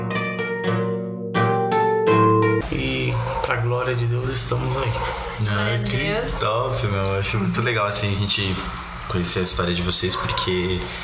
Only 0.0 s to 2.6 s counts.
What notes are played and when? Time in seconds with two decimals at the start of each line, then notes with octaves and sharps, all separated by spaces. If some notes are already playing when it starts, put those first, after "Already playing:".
Already playing: A#2 F#3
0.10 D5 D#5
0.39 A#4
0.64 A#2 F#3
1.34 A#2 F#3 G4
1.72 A4
2.07 A2 F#3 C5
2.42 A#4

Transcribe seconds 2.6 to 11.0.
E pra glória de Deus estamos aí. Ah, que Deus. top, meu. Eu acho muito legal assim a gente conhecer a história de vocês porque